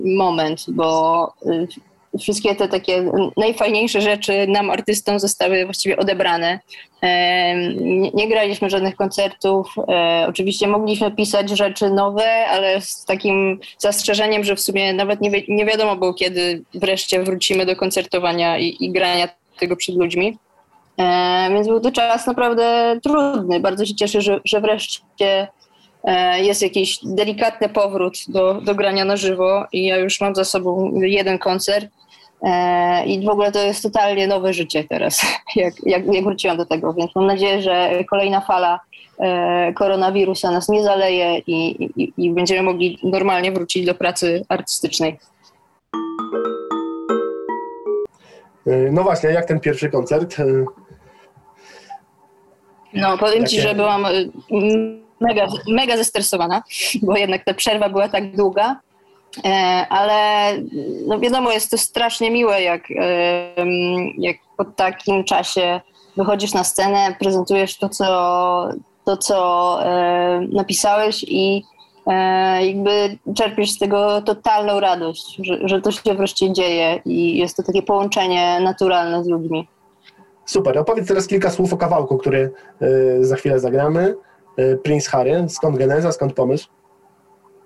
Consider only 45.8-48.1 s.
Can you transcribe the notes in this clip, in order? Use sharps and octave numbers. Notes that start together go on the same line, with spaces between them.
E4 D6
D#6
G4 A#4 C#5
E6
E4 D#6
G4 A#4 C#5 E6
F4
G#4